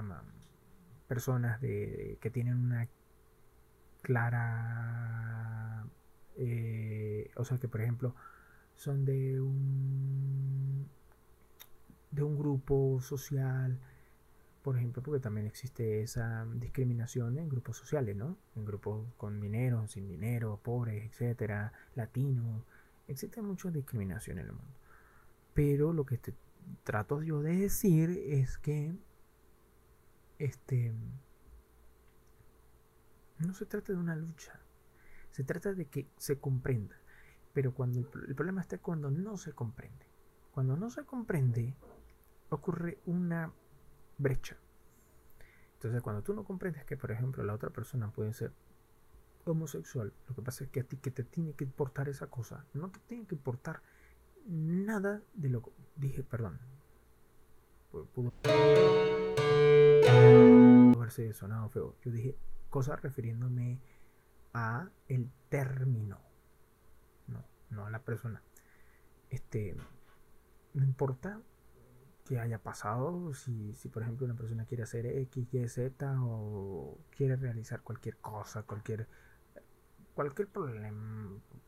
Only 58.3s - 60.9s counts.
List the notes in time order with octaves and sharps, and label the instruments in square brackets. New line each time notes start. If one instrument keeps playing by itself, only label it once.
[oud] D3 D#4
F#3
D3
B2 B3 A4